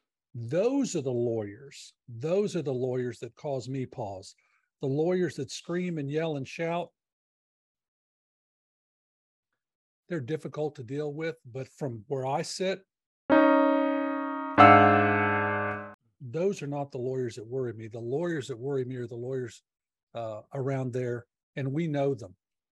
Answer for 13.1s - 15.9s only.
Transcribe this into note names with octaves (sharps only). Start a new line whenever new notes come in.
C#4 D#4
G#2 D4 F5 F#5 E6